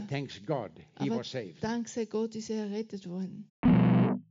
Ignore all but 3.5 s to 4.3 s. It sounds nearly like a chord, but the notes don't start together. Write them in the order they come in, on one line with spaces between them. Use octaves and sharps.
B3 F3 G3 B2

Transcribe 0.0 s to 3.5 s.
but thanks God he Aber was saved. dank sei Gott ist er errettet worden.